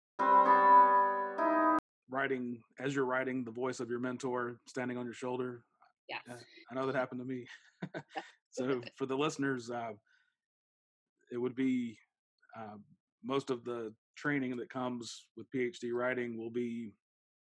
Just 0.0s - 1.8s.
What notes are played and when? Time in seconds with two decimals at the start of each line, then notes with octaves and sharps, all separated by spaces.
0.19 G3 C4 B4
0.45 B3 C#5 A5 B5
1.38 D#4 E4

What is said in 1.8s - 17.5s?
writing as you're writing the voice of your mentor standing on your shoulder? Yes, uh, I know that happened to me. so for the listeners, uh, it would be uh, most of the training that comes with PhD writing will be